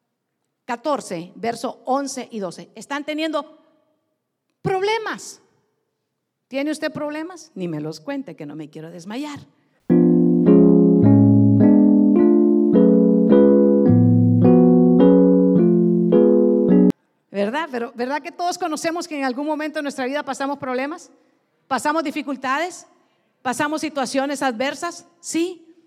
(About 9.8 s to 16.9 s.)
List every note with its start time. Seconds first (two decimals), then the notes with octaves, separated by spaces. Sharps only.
9.90 F3 B3 D4 F4
10.46 F3 G#3 C#4 F4 G#4
11.02 A2 G#3 C#4
11.60 G#3 B3 D4
12.16 A3 D4 F4
12.73 F#3 A3 C#4 G#4 B4
13.30 G#3 C#4 F4 G#4 B4
13.86 A2 F3 B3
14.42 F3 B3 F#4
14.99 F#3 C#4 G#4 B4
15.56 F3 A3 F4
16.12 G#3 B3 F4 G#4 B4
16.69 F#3 B3 D4 G#4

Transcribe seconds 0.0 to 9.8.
14, verso 11 y 12. Están teniendo problemas. ¿Tiene usted problemas? Ni me los cuente, que no me quiero desmayar.